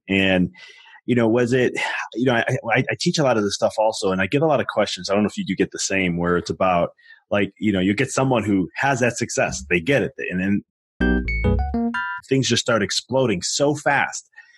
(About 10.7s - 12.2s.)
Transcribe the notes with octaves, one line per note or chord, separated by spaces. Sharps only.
A#1 F#3 B3 D#4 G4 G6
A1 C#7
B1 F#2 A3 G#4 B4
C#2 F#5
A#3
B5 F6 G6 A6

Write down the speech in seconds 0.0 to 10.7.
And you know, was it, you know, I, I, I teach a lot of this stuff also, and I get a lot of questions. I don't know if you do get the same, where it's about like, you know, you get someone who has that success, they get it, and then